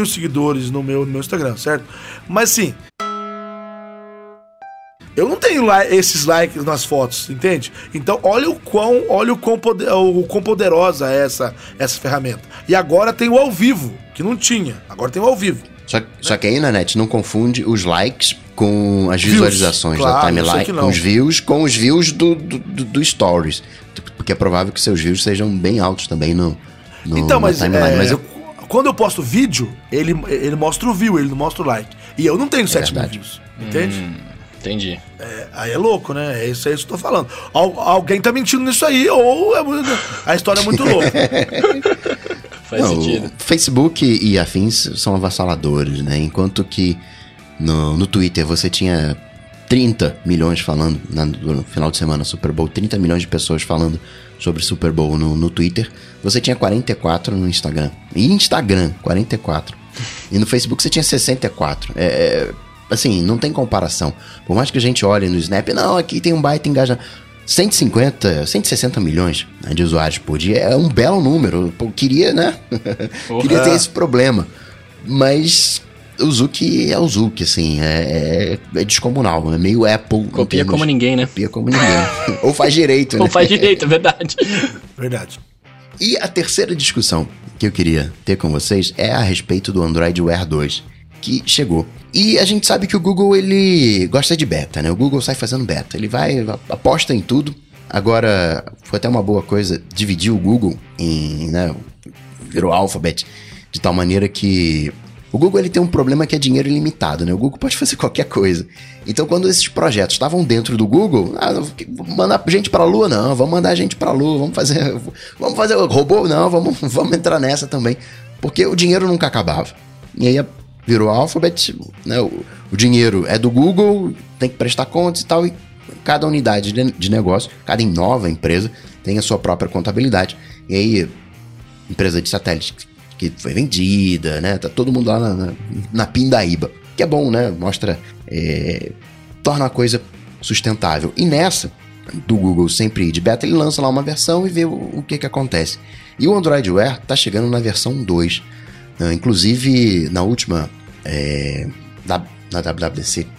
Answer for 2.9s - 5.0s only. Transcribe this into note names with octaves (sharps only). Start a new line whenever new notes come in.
G#3 E5
G5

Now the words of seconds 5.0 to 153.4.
eu não tenho lá esses likes nas fotos, entende? Então, olha o quão, olha o quão, poder, o quão poderosa é essa, essa ferramenta. E agora tem o ao vivo, que não tinha. Agora tem o ao vivo. Só, só que aí na net não confunde os likes com as visualizações Claro, da timeline, com os views, com os views do, do, do- do Stories. Porque é provável que seus views sejam bem altos também no, no Então, mas, timeline. é, mas eu, quando eu posto vídeo, ele, ele mostra o view, ele não mostra o like. E eu não tenho 7 mil verdade. views, entende? Entendi. É, aí é louco, né? É isso aí que eu tô falando. Al alguém tá mentindo nisso aí, ou é, a história é muito louca. Faz Não, sentido. Facebook e afins são avassaladores, né? Enquanto que no, no Twitter você tinha 30 milhões falando na, no final de semana Super Bowl, 30 milhões de pessoas falando sobre Super Bowl no, no Twitter, você tinha 44 no Instagram. E Instagram, 44. E no Facebook você tinha 64. É, é, assim, não tem comparação. Por mais que a gente olhe no Snap, não, aqui tem um baita engajamento. 150, 160 milhões né, de usuários por dia é um belo número. Eu queria, né? queria ter esse problema. Mas o Zuki é o Zuki, assim, é, é, é descomunal, é meio Apple. Copia termos, como ninguém, né? Copia como ninguém. Ou faz direito, né? Ou faz direito, é verdade. Verdade. E a terceira discussão que eu queria ter com vocês é a respeito do Android Wear 2, que chegou. E a gente sabe que o Google, ele gosta de beta, né? O Google sai fazendo beta, ele vai, aposta em tudo. Agora, foi até uma boa coisa dividir o Google em, né, virou Alphabet, de tal maneira que o Google ele tem um problema que é dinheiro ilimitado, né? O Google pode fazer qualquer coisa. Então, quando esses projetos estavam dentro do Google, ah, mandar gente para a Lua, não, vamos mandar gente para a Lua, vamos fazer, vamos fazer robô, não, vamos, vamos entrar nessa também, porque o dinheiro nunca acabava. E aí virou Alphabet, né? O, o dinheiro é do Google, tem que prestar contas e tal, e cada unidade de, de negócio, cada nova empresa tem a sua própria contabilidade. E aí, empresa de satélite que foi vendida, né? Tá todo mundo lá na, na, na pindaíba. Que é bom, né? Mostra. É, torna a coisa sustentável. E nessa, do Google sempre de beta, ele lança lá uma versão e vê o, o que que acontece. E o Android Wear tá chegando na versão 2. Inclusive, na última. É, da, na WWDC